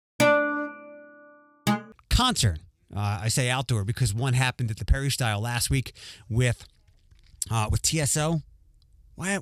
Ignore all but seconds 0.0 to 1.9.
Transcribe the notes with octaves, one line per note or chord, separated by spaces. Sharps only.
D4
G#3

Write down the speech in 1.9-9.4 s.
concert. Uh, I say outdoor because one happened at the Peristyle last week with uh, with TSO. Why?